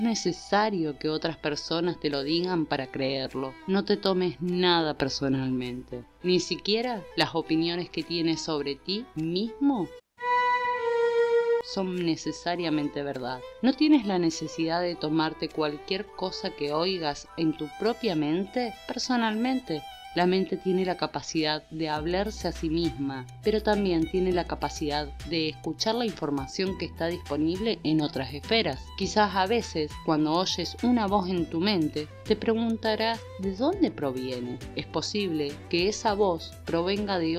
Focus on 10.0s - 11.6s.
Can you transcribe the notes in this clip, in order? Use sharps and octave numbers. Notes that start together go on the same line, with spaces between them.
B4
A#4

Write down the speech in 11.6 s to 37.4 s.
son necesariamente verdad. No tienes la necesidad de tomarte cualquier cosa que oigas en tu propia mente personalmente. La mente tiene la capacidad de hablarse a sí misma, pero también tiene la capacidad de escuchar la información que está disponible en otras esferas. Quizás a veces, cuando oyes una voz en tu mente, te preguntarás de dónde proviene. Es posible que esa voz provenga de